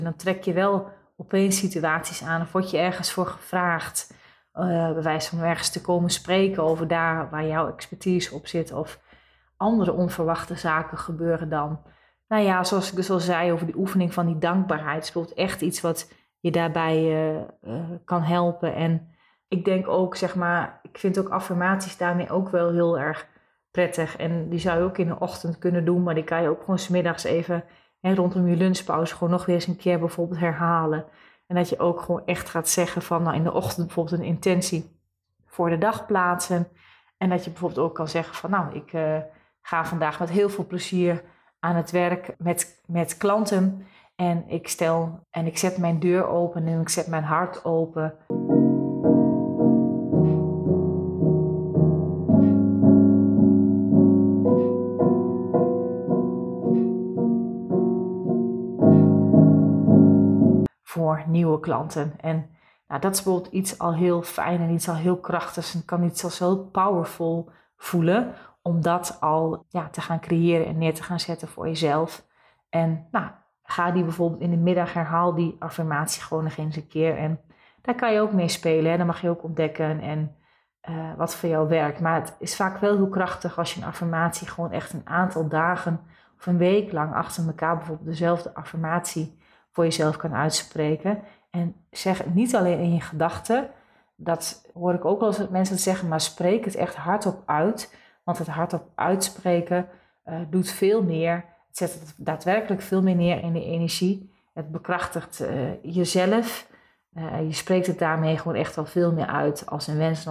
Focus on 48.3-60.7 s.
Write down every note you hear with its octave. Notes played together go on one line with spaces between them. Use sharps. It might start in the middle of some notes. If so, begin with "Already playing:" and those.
Already playing: C#3 F#3 A#3 D#4 A#4
C#3 F#3 A#3 D#4 A#4
C#3 F#3 A#3 D#4 A#4
C#3 F#3 A#3 D#4 A#4
F2 D#3 F#3
F2 D#3 F#3
F2 D#3 F#3
F2 D#3 F#3
G#2 F#3 C#4
G#2 F#3 C#4
G#2 F#3 C#4
G#2 F#3 C#4
F#3 B3 F4 B4
F#3 B3 F4 B4
F#3 B3 F4 B4
F#3 B3 F4 B4
F#3 A#3 F4
F#3 A#3 F4
F#3 A#3 F4
F#3 A#3 F4
G#2 D#3 F#3 C#4
G#2 D#3 F#3 C#4
G#2 D#3 F#3 C#4
G#2 D#3 F#3 C#4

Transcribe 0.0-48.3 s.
Dan trek je wel opeens situaties aan. Of word je ergens voor gevraagd. Uh, bij wijze van ergens te komen spreken over daar waar jouw expertise op zit. Of andere onverwachte zaken gebeuren dan. Nou ja, zoals ik dus al zei over die oefening van die dankbaarheid. Speelt echt iets wat je daarbij uh, uh, kan helpen. En ik denk ook, zeg maar, ik vind ook affirmaties daarmee ook wel heel erg prettig. En die zou je ook in de ochtend kunnen doen, maar die kan je ook gewoon smiddags even hè, rondom je lunchpauze gewoon nog weer eens een keer bijvoorbeeld herhalen. En dat je ook gewoon echt gaat zeggen van nou in de ochtend bijvoorbeeld een intentie voor de dag plaatsen. En dat je bijvoorbeeld ook kan zeggen van nou ik uh, ga vandaag met heel veel plezier aan het werk met, met klanten. En ik stel en ik zet mijn deur open en ik zet mijn hart open